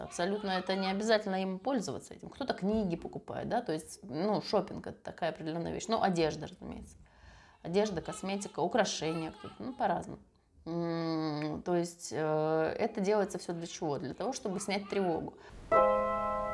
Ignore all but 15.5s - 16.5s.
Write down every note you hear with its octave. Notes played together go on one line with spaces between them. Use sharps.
G#3 C5 E5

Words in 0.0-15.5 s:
Абсолютно это не обязательно им пользоваться этим. Кто-то книги покупает, да, то есть, ну, шопинг это такая определенная вещь. Ну, одежда, разумеется. Одежда, косметика, украшения, ну, по-разному. То есть э, это делается все для чего? Для того, чтобы снять тревогу.